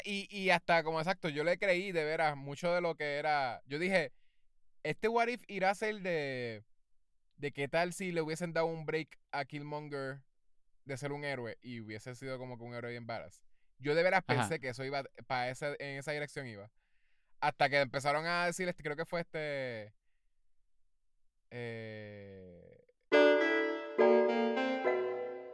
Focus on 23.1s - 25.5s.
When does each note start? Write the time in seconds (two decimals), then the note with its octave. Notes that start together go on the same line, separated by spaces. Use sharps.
23.12 D4 F#4 A4 D5 G5 A#5
23.40 E4
23.98 A#3 F#4 A4 D5 G5 A#5
24.28 A#3
24.56 C4
24.85 F#4 B4 D#5 F#5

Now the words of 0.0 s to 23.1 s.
Y, y hasta como exacto, yo le creí de veras mucho de lo que era. Yo dije, este What If irá a ser de. De qué tal si le hubiesen dado un break a Killmonger de ser un héroe y hubiese sido como que un héroe bien varas. Yo de veras Ajá. pensé que eso iba para esa, en esa dirección iba. Hasta que empezaron a decir, este, creo que fue este. Eh,